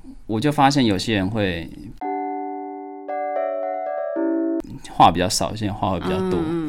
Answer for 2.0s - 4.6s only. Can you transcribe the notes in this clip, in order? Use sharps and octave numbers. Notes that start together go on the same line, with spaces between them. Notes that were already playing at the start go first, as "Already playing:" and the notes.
D4 G4 F#5 A5
D5 F#5
C#5 E5
F#5
E5
D5
C#5 E5
C#4 E4 G4